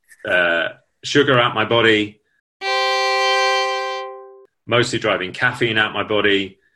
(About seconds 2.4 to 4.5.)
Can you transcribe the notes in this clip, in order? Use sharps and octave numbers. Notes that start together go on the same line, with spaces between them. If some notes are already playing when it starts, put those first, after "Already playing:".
G4 C5